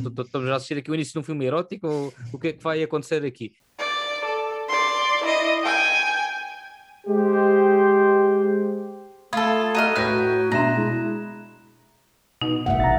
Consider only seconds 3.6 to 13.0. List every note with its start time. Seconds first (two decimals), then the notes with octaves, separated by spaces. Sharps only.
3.79 D5
4.25 A4
4.69 D5 C6
5.24 E4 D#5
5.63 G5 G#5
7.08 G#3 G4 C5
9.33 A3 F4 A4 B5 D#6 G#6
9.75 F#4 D#5 A#5 F6 D#7
9.96 A2 F#4 B4 C#5 G5 F#6 A#6
10.52 B2 D4 E5 A#5 C6 F#6 E7
10.76 G#3 E4
12.41 B2 D#4
12.66 G1 C2 A2 E5 F#5
12.80 A1 A#5 A6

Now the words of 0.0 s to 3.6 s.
Estamos a assistir aqui o início de um filme erótico ou o que é que vai acontecer aqui?